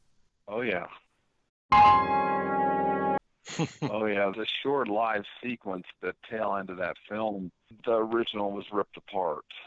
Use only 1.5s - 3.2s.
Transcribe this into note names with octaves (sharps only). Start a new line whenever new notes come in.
F2 D#3 G3 C#4 G#5 C6